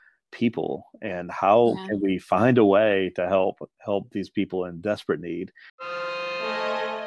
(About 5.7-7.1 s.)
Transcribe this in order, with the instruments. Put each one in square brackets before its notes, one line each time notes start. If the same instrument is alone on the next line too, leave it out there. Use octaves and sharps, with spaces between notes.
[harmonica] C5 D#6 F6
[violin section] A3 D#5 G#5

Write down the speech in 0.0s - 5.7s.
people and how yeah. can we find a way to help help these people in desperate need